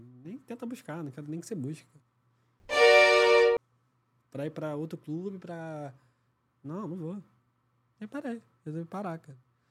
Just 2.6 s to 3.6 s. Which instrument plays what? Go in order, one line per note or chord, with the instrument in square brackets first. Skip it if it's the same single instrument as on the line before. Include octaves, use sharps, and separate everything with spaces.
[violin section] F#4 A#4 D5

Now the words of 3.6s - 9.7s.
Pra ir pra outro clube, pra. Não, não vou. Aí parei, resolvi parar, cara.